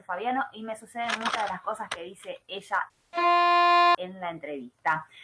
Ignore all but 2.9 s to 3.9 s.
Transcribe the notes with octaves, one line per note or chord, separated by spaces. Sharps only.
F4